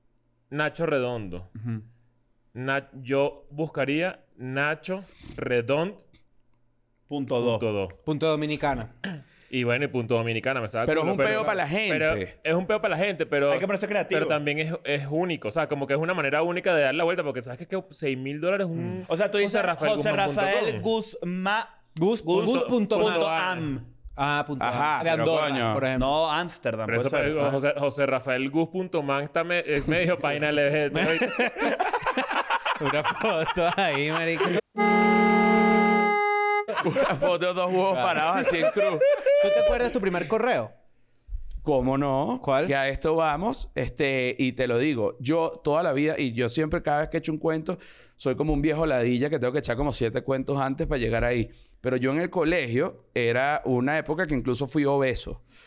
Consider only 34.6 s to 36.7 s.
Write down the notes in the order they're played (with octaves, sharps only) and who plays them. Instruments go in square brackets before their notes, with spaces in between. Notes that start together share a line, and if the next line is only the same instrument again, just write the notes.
[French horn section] F#3 A3 [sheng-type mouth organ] G#4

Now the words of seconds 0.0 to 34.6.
Nacho Redondo. Na- yo buscaría Nacho Redond Punto dos. Punto dos. Punto Dominicana. Y bueno, y punto dominicana me sabe Pero culo, es un peo para la gente. Pero es un peo para la gente, pero... Hay que ponerse creativo. Pero también es, es único. O sea, como que es una manera única de dar la vuelta. Porque sabes que, que 6 mil dólares es un... O sea, tú dices José Rafael, Guzmán.com. Guzmán. Gus- Gus- Gus punto punto am. am. Ah, punto. Ajá, de pero Andorra, coño. por ejemplo. No, Amsterdam. Pero eso, pero José, José Rafael Gus.man está me- es medio página LGBT. Una foto ahí, marico.